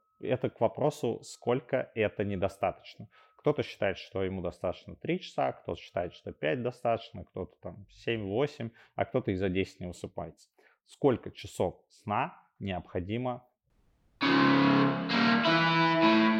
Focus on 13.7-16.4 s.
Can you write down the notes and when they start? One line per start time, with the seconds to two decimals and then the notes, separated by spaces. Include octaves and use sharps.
14.23 C#3 F3
15.11 G3 A#3
15.45 E3 E4
16.03 A2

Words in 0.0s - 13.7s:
это к вопросу, сколько это недостаточно. Кто-то считает, что ему достаточно 3 часа, кто-то считает, что 5 достаточно, кто-то там 7-8, а кто-то и за 10 не высыпается. Сколько часов сна необходимо